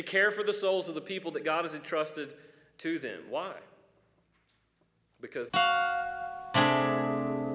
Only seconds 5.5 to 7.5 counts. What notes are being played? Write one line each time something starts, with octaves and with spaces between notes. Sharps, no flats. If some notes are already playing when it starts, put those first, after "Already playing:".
F#4 F5
C3 A3 D4 G#4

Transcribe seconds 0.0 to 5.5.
care for the souls of the people that God has entrusted to them. Why? Because